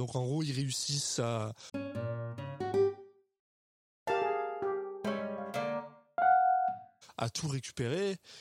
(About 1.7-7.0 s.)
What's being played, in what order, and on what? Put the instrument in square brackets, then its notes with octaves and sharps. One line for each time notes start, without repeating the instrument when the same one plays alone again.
[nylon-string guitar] C#4
A#2
C#3
F#4
G4
[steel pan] G4 A#4 A5 [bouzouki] F5
[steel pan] G#4
G4
[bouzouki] G3 C#4 [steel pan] G#3 E5
[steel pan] F5
[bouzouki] D3 A#3
[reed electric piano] F5 F#5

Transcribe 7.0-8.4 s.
à tout récupérer